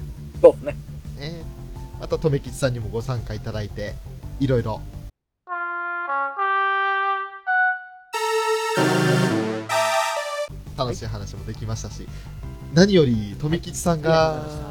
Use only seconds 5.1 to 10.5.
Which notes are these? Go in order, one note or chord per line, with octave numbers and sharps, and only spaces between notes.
F4
C#4
G4
F#5
A4 A#5 E6
C3 D#3 F#3 F6 G6 A6
A2
E5 G5 A5 A#5 D6 D#6
D5